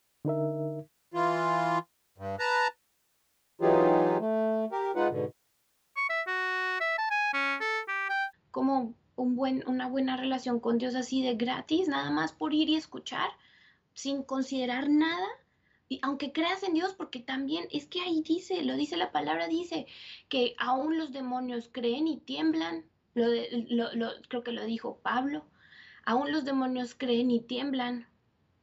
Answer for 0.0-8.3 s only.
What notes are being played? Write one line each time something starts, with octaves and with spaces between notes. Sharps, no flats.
D3 D#4 A#4 E5
E3 F4
G2
B4 A5 A#5
E3 F#3 D#4 F4 G4 G#4
A3
G4 A#4
G#3 D#4 F4 B4 F#5
G#2 B2 D3
C#6
E5
F#4
E5
A5
G#5
C#4
A4
G4
G5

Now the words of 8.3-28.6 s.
como un buen, una buena relación con Dios así de gratis, nada más por ir y escuchar, sin considerar nada, y aunque creas en Dios, porque también es que ahí dice, lo dice la palabra, dice que aún los demonios creen y tiemblan lo, creo que lo dijo Pablo. Aún los demonios creen y tiemblan.